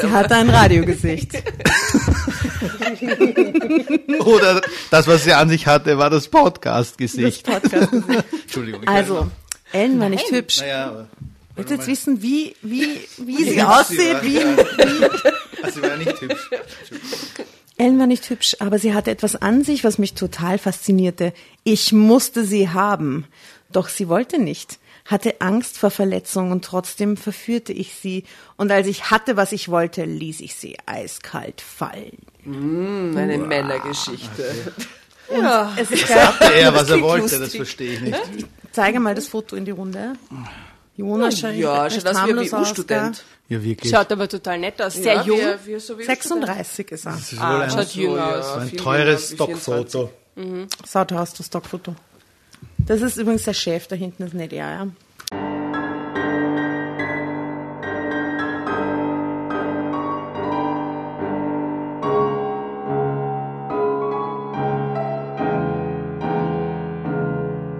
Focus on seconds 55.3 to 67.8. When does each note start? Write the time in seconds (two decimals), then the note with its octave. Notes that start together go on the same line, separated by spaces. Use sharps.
55.31 G1 G2 G3
55.74 E6 G#6
56.15 G1 G2 G3 G6 A#6
56.57 G6 A#6
56.99 G1 G2 G3 G#6 B6
57.83 G1 G2 G3 G6 A#6
58.11 G6 A#6
58.39 E6 G#6
58.67 G1 G2 G3 D#6 G6
59.50 G1 G2 G3 D#6 G6
59.93 A#5 C#6
60.34 G1 G2 G3 A#5
60.43 B5
60.52 G5 A#5
61.19 G1 G2 G3
62.02 C#2 C#3 G#3 A#5 C#6
62.86 C#2 C#3 G#3
63.70 C#2 C#3 G#3 B5 D#6
64.02 C#6
64.11 G#5 B5
64.53 C#2 C#3 G#3 G5 A#5
64.95 E5
65.37 E2 C#3 G#3 D#5 G5
66.21 E2 C#3 G#3 G5 A#5
67.04 E2 C#3 G#3